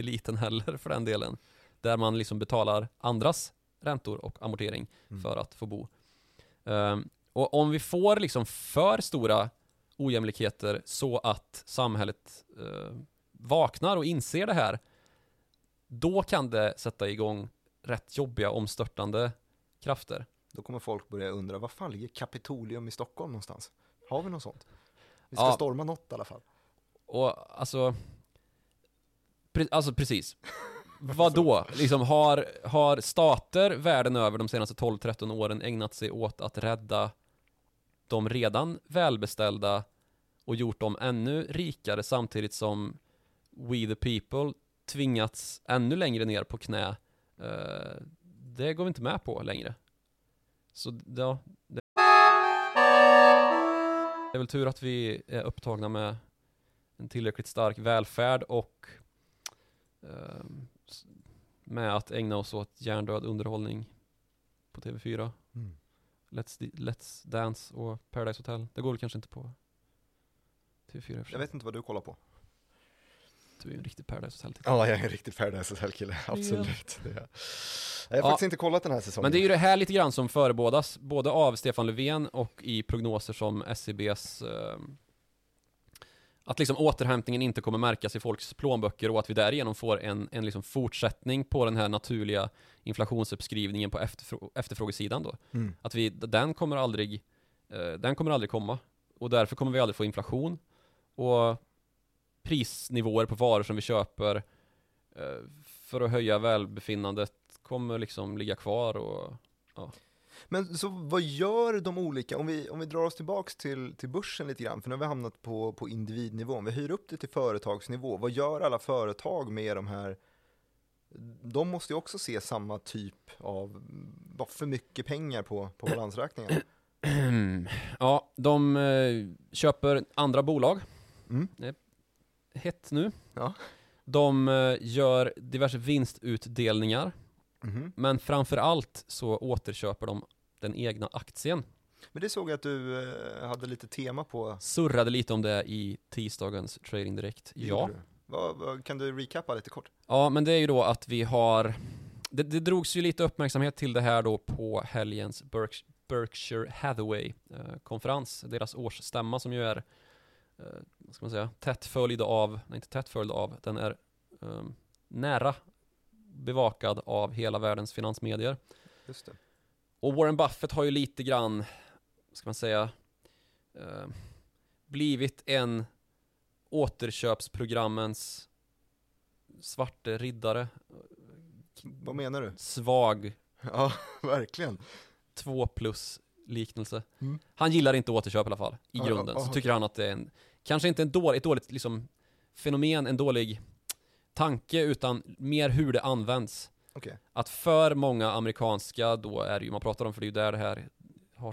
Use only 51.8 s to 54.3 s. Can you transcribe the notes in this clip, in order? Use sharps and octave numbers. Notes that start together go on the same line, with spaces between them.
F#4 G#4 E5 G#5 A5 D#6
G5
B3 C#5 D5 A5 A#5
E4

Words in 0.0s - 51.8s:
liten heller för den delen. Där man liksom betalar andras räntor och amortering Mm. för att få bo. Ehm, och om vi får liksom för stora ojämlikheter så att samhället eh, vaknar och inser det här, då kan det sätta igång rätt jobbiga omstörtande krafter. Då kommer folk börja undra, vad fan ligger Kapitolium i Stockholm någonstans? Har vi något sånt? Vi ska Ja. storma något i alla fall. Och alltså, pre- alltså precis. Vad då? Liksom har, har stater världen över de senaste 12-13 åren ägnat sig åt att rädda de redan välbeställda och gjort dem ännu rikare samtidigt som we the people tvingats ännu längre ner på knä. Eh, det går vi inte med på längre. Så ja, det